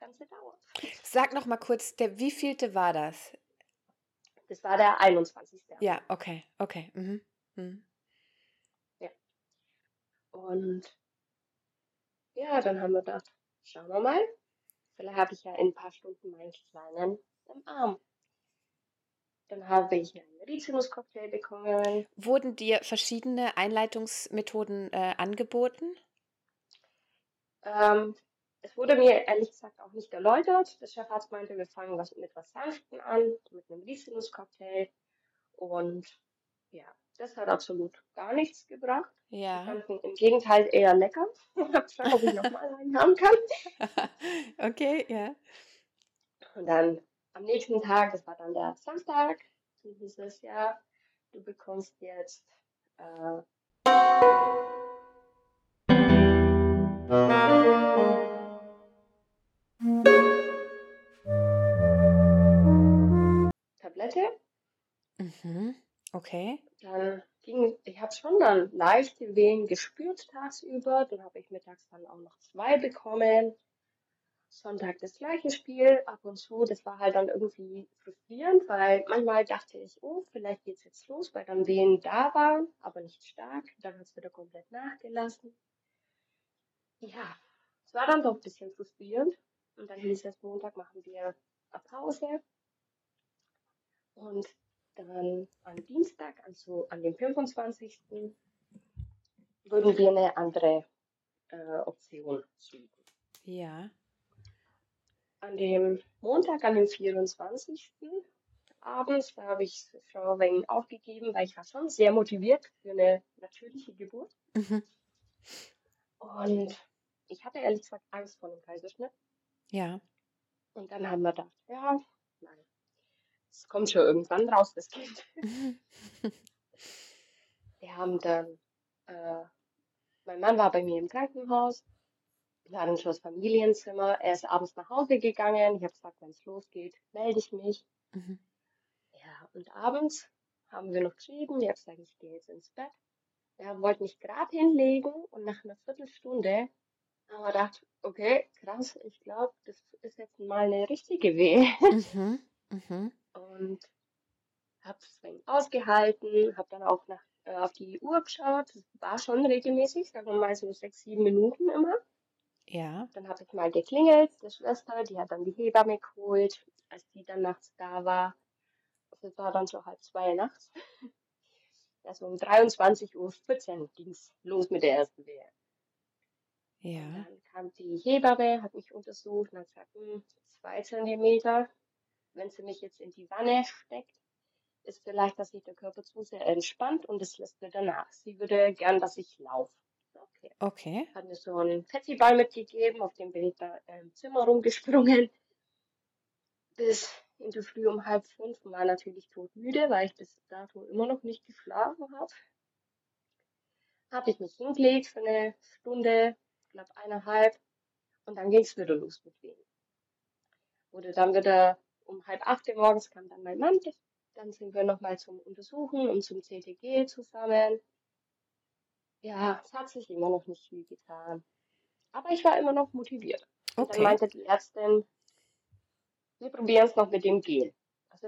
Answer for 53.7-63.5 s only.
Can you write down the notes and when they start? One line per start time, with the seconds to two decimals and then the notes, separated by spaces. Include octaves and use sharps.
53.86 C4 F#4
54.22 B4
55.89 E3 G3 B3 C4
56.08 E2 E3 G3
57.10 B2
57.29 A#3
57.47 D4
57.64 A#3
57.96 G#3
59.81 A#3
60.06 G#4 C#5
61.27 G#2 D5
61.78 F2
62.64 D#4
63.09 F4